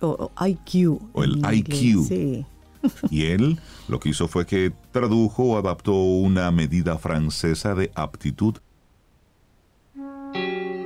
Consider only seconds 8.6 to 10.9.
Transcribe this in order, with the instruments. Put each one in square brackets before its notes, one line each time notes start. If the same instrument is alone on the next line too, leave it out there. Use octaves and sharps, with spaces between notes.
[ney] C#4
[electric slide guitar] F#3 G4